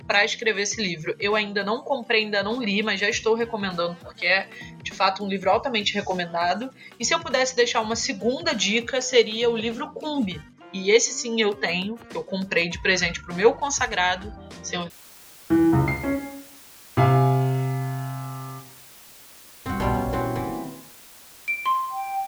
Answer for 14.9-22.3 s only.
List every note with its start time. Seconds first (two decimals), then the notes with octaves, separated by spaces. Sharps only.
15.50 E3
15.73 C#2
15.88 C7
16.03 C#4
16.97 C3 F5 G#5
19.66 G2 E3 C4 F#4
19.80 A#1 B2 G3 F4
19.94 A#1 C#4
20.13 A#2 E3 C4 F#4
20.36 D#3 E3 A#3
21.48 D7
21.66 C6
21.91 G5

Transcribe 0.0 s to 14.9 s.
para escrever esse livro. Eu ainda não comprei, ainda não li, mas já estou recomendando porque é de fato um livro altamente recomendado. E se eu pudesse deixar uma segunda dica, seria o livro Cumbi. E esse sim eu tenho, que eu comprei de presente para o meu consagrado, senhor